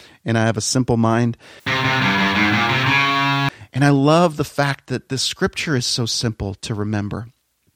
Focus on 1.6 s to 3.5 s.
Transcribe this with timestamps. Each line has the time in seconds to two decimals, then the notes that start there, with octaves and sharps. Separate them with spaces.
1.67 C3
1.85 C3
2.02 G2
2.18 G2
2.36 G#2
2.53 A#2
2.69 C3
2.86 C#3